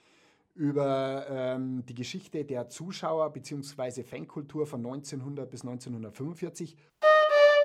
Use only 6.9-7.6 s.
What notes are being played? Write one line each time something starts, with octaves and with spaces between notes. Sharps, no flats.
D#5
D5